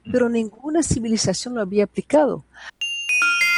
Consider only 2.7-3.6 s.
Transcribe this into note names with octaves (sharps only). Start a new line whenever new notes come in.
F7
D#7
F6
C7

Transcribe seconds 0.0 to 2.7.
pero ninguna civilización lo había aplicado.